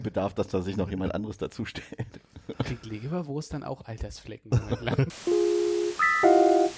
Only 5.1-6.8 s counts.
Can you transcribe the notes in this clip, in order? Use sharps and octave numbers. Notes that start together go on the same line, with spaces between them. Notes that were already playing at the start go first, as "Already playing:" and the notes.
F4 G#4
D#6 E6 A6 B6
E4 F4 G4 D#5 F5 F#5